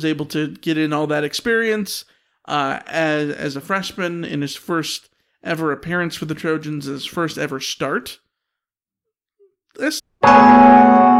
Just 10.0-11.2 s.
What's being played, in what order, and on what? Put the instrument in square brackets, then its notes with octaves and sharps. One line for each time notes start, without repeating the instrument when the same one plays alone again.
[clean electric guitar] A3 G#4 B4 [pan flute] B3 [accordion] F#4 F#5 [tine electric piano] C#5 G#5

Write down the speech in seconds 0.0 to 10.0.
able to get in all that experience uh, as as a freshman in his first ever appearance for the Trojans, his first ever start. Let's